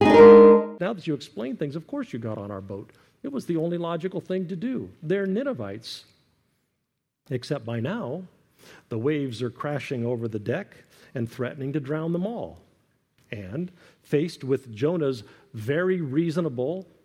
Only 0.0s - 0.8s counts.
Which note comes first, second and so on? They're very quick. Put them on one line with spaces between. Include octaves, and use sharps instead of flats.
G#4 D#4 D4 A#4 G#3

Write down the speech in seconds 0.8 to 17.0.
Now that you explain things, of course you got on our boat. It was the only logical thing to do. They're Ninevites. Except by now, the waves are crashing over the deck and threatening to drown them all. And faced with Jonah's very reasonable,